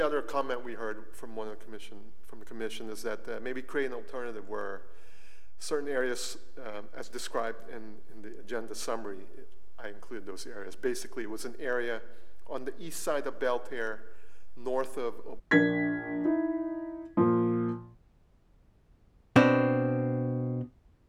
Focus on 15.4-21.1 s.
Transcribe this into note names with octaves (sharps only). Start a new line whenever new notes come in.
A#1 D4 A#4 G#6 B6
D#4 E4
A#2 F3
B2 C4 D4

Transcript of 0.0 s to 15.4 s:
other comment we heard from one of the commission, from the commission is that uh, maybe create an alternative where certain areas, um, as described in, in the agenda summary, I included those areas. Basically, it was an area on the east side of Belle Terre, north of